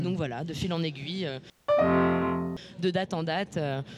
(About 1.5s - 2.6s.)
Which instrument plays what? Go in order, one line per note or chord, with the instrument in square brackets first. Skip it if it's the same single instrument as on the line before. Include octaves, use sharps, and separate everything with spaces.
[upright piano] D5
[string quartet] F2 C3 F3 A3 [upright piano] D#5